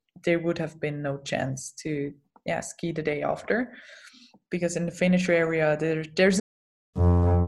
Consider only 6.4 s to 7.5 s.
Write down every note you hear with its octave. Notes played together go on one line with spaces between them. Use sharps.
F2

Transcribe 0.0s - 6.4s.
there would have been no chance to yeah ski the day after because in the finish area there there's